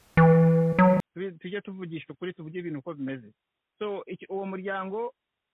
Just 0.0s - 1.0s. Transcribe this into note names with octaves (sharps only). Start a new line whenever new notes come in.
E3
F#3